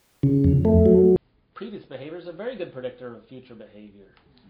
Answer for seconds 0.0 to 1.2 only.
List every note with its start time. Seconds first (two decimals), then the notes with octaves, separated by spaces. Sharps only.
0.23 C#3
0.44 F2
0.65 A3
0.86 F#3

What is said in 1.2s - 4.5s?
previous behavior is a very good predictor of future behavior.